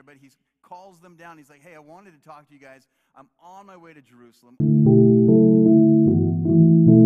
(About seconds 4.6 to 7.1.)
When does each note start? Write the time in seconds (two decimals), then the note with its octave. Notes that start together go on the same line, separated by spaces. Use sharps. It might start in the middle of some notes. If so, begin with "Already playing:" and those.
Already playing: D3 A3 E4
4.85 B2 A3 E4 G4
5.26 C#3 F#3 A3 E4 A4
5.66 D3 A3 E4
6.06 G2 E3 G3 B3 F#4
6.45 E3 A3 E4
6.86 B2 A3 E4 A4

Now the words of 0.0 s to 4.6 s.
but he calls them down. He's like, Hey, I wanted to talk to you guys. I'm on my way to Jerusalem.